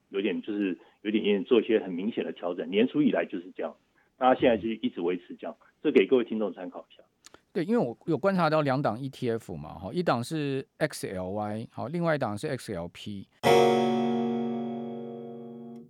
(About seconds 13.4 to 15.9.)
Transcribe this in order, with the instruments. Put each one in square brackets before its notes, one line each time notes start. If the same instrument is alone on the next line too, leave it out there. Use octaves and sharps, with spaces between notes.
[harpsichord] A#2 C#3 F#3 A#3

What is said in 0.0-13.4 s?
有点就是有点有点做一些很明显的调整，年初以来就是这样，那他现在就一直维持这样，这给各位听众参考一下。对，因为我有观察到两档 ETF 嘛，哈，一档是 XLY，好，另外一档是 XLP，